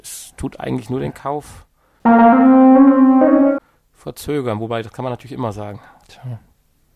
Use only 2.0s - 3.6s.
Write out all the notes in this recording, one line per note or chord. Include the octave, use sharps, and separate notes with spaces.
A#3
A#3
C4
C#4
C4
D#4
C#4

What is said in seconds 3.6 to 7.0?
verzögern, wobei das kann man natürlich immer sagen. Tja.